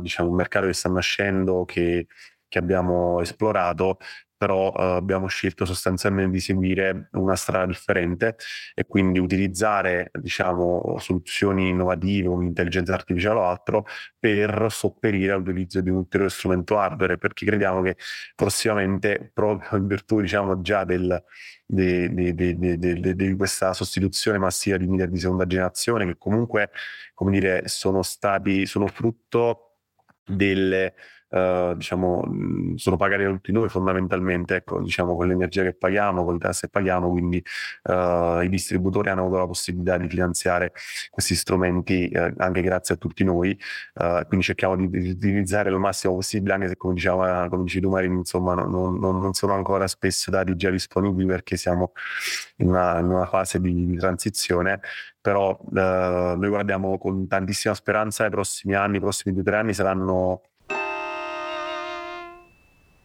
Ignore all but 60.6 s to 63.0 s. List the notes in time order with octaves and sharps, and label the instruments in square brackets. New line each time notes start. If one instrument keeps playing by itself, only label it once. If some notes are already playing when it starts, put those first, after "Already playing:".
[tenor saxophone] D#4 [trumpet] F4 [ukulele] G4 A5 [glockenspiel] E7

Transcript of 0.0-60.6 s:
diciamo, un mercato che sta nascendo, che, che abbiamo esplorato, però uh, abbiamo scelto sostanzialmente di seguire una strada differente e quindi utilizzare diciamo, soluzioni innovative come intelligenza artificiale o altro per sopperire all'utilizzo di un ulteriore strumento hardware perché crediamo che prossimamente proprio in virtù diciamo, già del, di, di, questa sostituzione massiva di media di seconda generazione che comunque come dire sono stati sono frutto delle Uh, diciamo, sono pagati da tutti noi fondamentalmente, ecco, diciamo, con l'energia che paghiamo, con le tasse che paghiamo, quindi uh, i distributori hanno avuto la possibilità di finanziare questi strumenti uh, anche grazie a tutti noi, quindi cerchiamo di, di, utilizzare lo massimo possibile, anche se come diceva, come dici tu Marini, insomma, non, non, non, sono ancora spesso dati già disponibili perché siamo in una, in una fase di, di transizione, però noi guardiamo con tantissima speranza i prossimi anni, i prossimi due o tre anni saranno